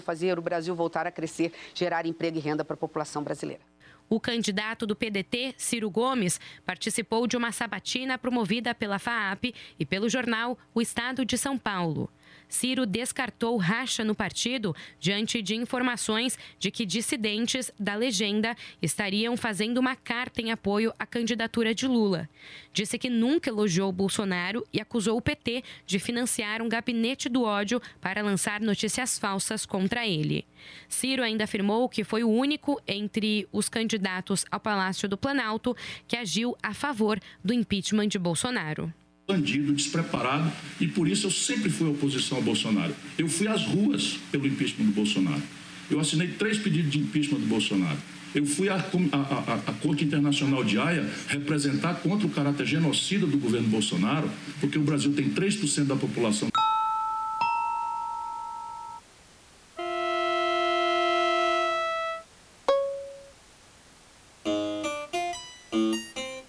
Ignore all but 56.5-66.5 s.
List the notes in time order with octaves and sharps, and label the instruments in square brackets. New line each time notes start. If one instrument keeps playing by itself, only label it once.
[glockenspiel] A5 E6
A#5
[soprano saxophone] F4 [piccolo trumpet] E5
[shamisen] C#5
[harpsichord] G#2
D4
F4
B5
A2
A#5
C4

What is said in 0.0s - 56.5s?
fazer o Brasil voltar a crescer, gerar emprego e renda para a população brasileira. O candidato do PDT, Ciro Gomes, participou de uma sabatina promovida pela FAAP e pelo jornal O Estado de São Paulo. Ciro descartou racha no partido diante de informações de que dissidentes da legenda estariam fazendo uma carta em apoio à candidatura de Lula. Disse que nunca elogiou Bolsonaro e acusou o PT de financiar um gabinete do ódio para lançar notícias falsas contra ele. Ciro ainda afirmou que foi o único entre os candidatos ao Palácio do Planalto que agiu a favor do impeachment de Bolsonaro bandido, despreparado, e por isso eu sempre fui oposição ao Bolsonaro. Eu fui às ruas pelo impeachment do Bolsonaro. Eu assinei três pedidos de impeachment do Bolsonaro. Eu fui à, à, à, Corte Internacional de Haia representar contra o caráter genocida do governo Bolsonaro, porque o Brasil tem 3% da população